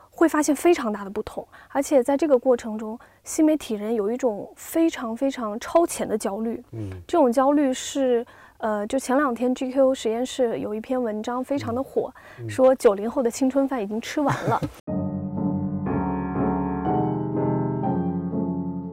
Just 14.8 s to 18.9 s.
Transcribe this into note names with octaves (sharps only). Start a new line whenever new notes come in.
G1 F#2 D3 D#5
G1 F#2 D3
D2 C#3 F#3 A3
D2 C#3 F#3 A3
F2 C3 D#3 G#3 F#5
F2 C3 D#3 G#3
F#2 C#3 F3 A3 G5
F#2 C#3 F3 A3